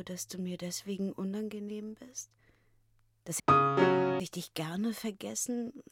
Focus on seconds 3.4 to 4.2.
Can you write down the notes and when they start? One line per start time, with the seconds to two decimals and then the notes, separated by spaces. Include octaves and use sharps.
3.48 C#3 D#6
3.77 F#3 C#4 F#4